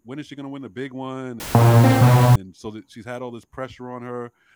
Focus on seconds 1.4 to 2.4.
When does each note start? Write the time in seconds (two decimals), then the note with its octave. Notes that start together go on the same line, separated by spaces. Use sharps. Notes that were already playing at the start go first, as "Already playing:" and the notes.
1.55 A#2
1.84 C4
2.01 B2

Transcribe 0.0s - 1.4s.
When is she gonna win the big one?